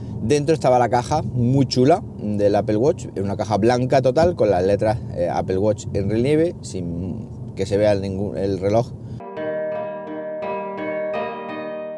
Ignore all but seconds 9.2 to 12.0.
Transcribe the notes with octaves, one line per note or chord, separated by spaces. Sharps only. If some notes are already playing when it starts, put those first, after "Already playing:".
Already playing: G3 A#3
D#3
G3 A#3
D#3
G3 A#3
D#3 C#5
G3 A#3 D#5
D#3 D#5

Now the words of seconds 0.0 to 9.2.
dentro estaba la caja muy chula del Apple Watch, una caja blanca total con las letras eh, Apple Watch en relieve, sin que se vea el reloj